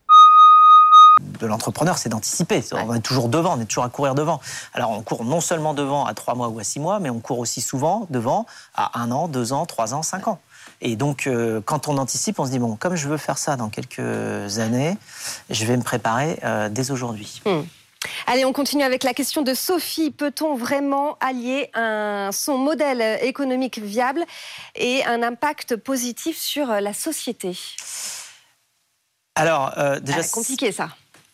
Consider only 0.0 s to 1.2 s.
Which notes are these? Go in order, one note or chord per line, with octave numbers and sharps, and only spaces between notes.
D#6
D#6